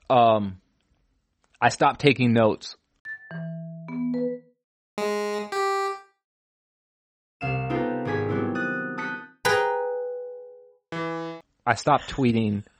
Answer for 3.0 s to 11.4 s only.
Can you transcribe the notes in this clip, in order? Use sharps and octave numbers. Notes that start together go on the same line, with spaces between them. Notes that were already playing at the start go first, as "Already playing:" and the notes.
A6
E3
B3
B4
G#3
G4
C2 F5 E7
B3 D#4 F4 G4 A4 B4
G#1 G4 G#4 G#5 B6
F#3 G3 B3 C4 E4
D#6 F#6 A6
A5 D#6 F#6 G6 B6 C#7
G#4 B4 G5 A#5
E3